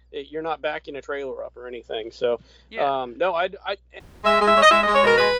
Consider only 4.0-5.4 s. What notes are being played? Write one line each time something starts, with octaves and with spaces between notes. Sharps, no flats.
G#3 E5
G#3
E5
G#3 C#5
D#5
G#3 E5
G#3 D#5
C#5
B2 A#4
G#3 B4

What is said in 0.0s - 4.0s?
it, you're not backing a trailer up or anything. So yeah. um, no, I, I